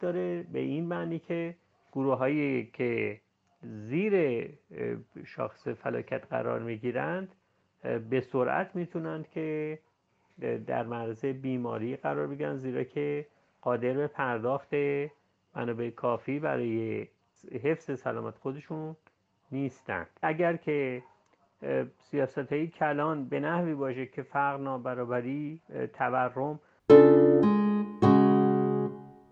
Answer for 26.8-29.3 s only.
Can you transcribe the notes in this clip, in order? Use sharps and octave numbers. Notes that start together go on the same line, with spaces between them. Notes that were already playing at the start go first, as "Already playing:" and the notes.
C#3 D4 F4 A4
G#3
C#3 G#3 F#4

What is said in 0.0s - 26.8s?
داره. به این معنی که گروه هایی که زیر شاخص فلاکت قرار می‌گیرند به سرعت می‌تونند که در معرض بیماری قرار بگیرن زیرا که قادر به پرداخت منابع کافی برای حفظ سلامت خودشون نیستند. اگر که سیاست کلان به نحوی باشه که فقر نابرابری تورم